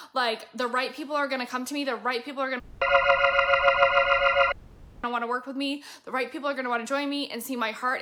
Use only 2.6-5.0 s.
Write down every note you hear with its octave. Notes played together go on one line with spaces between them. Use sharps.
C#5 F5 B5 C6 D#6 F6